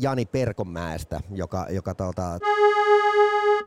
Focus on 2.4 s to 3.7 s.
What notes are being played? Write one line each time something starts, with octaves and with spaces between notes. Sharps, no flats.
G#4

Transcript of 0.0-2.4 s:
Jani Perkonmäestä, joka, joka tuota,